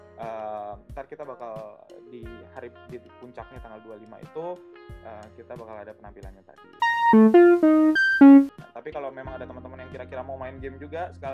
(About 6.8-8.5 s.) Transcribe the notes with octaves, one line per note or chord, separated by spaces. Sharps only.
A#5
A3
F4
D#4
G6
C#4